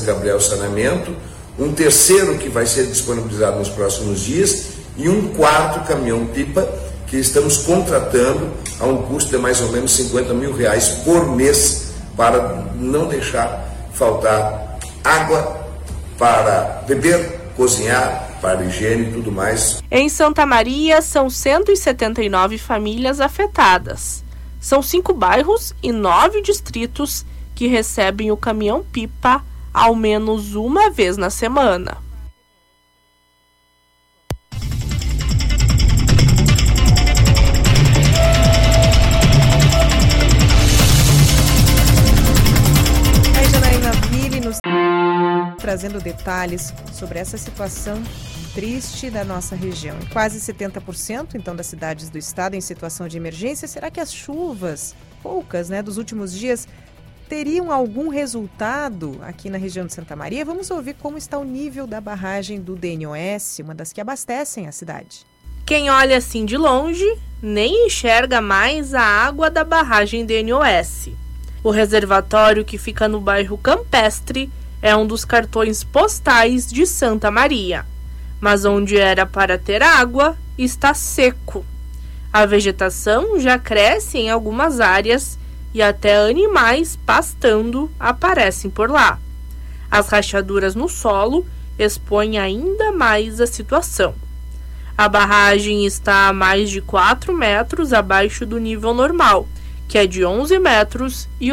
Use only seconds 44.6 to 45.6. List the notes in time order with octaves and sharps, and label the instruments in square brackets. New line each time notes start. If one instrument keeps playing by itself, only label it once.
[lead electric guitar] F3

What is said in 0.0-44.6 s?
Gabriel Saneamento, um terceiro que vai ser disponibilizado nos próximos dias e um quarto caminhão-pipa que estamos contratando a um custo de mais ou menos 50 mil reais por mês para não deixar faltar água para beber, cozinhar, para higiene e tudo mais. Em Santa Maria, são 179 famílias afetadas. São cinco bairros e nove distritos que recebem o caminhão-pipa ao menos uma vez na semana. nos